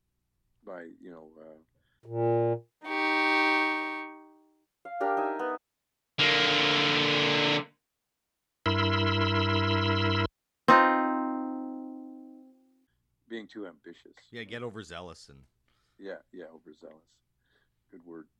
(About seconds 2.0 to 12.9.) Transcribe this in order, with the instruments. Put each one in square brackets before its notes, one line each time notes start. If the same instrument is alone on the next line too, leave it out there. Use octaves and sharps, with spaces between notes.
[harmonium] A#2
[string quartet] D#4 G4 C#6
[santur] F5
D4 G4 A#4
D#4 E5 G#5
B3
[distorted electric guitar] D3 A#3
[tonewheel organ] G2 E4 A#4 B5 C6 E6
[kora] C4 D#4 F4